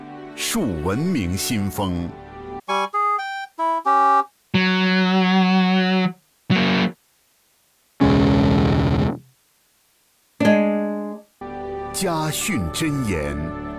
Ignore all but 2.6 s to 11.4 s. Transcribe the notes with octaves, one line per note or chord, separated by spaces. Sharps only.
G3 G#5 C#6
G#4
G5
E4
C#4 G4
F#3
F#3 A#3
E1 C#2 G#3 C#4
G#3 D4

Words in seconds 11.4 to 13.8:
家训箴言，